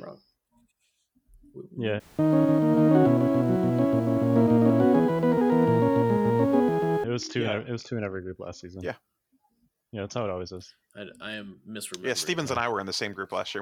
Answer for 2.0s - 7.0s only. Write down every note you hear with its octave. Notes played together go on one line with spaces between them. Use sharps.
D#3 D#4
C#4
D#3
A#3
D#3
C#4 F#4
B2 E4
C#4
B2
F#3
B2
C#4
A#2
C#4
A#2
A#3 E4
A#2 D#4
D#4
C#4 E4
B3 F#4
E3 G#4
E3 B4
B3 B4
A#4
B3 G#4
E3 A#4
A#2
C#4
A#2
G#3
A#2
C#4
B3 G#4
E3
E3